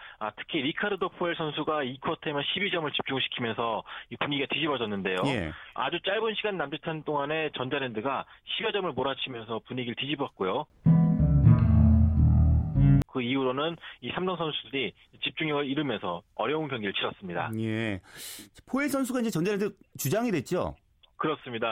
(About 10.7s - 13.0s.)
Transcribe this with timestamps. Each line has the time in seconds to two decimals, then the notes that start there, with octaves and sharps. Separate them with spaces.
10.86 E3 F3 G#3 B3
11.19 C#2 D3
11.44 A2 D#3 A#3
11.56 E1 E2 A3
12.17 D#1 D#2
12.75 G1 C#3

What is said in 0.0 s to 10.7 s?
아, 특히 리카르도 포엘 선수가 2쿼터에만 12점을 집중시키면서 이 분위기가 뒤집어졌는데요. 예. 아주 짧은 시간 남짓한 동안에 전자랜드가 10여 점을 몰아치면서 분위기를 뒤집었고요.